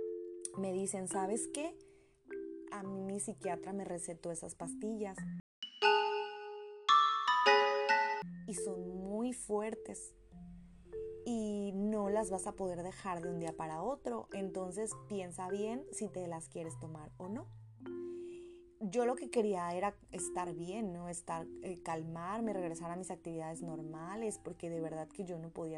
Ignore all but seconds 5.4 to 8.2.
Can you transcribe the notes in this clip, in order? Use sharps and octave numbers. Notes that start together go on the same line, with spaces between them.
F#7
G#4 G#5 A5 F#6 F7
C#6 D6 E6 A6
B5 D#6 A6
G#4 C#5 G#5 F#6 A#6 B6
A5 F#6 A#6 B6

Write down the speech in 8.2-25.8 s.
y son muy fuertes y no las vas a poder dejar de un día para otro. Entonces piensa bien si te las quieres tomar o no. Yo lo que quería era estar bien, ¿no? Estar, eh, calmarme, regresar a mis actividades normales, porque de verdad que yo no podía